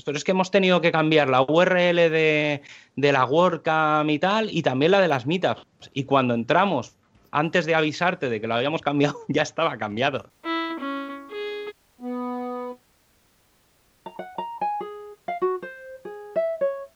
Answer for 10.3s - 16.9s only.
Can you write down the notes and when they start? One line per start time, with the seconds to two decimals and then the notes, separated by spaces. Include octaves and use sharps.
10.45 E4
10.80 C#4
11.31 G#4
12.01 B3
14.06 A#5
14.19 F#5
14.38 A#5
14.61 G#5
14.81 G#4
15.28 F5
15.42 F#4
15.62 C5
16.05 G#4
16.36 E5
16.61 C#5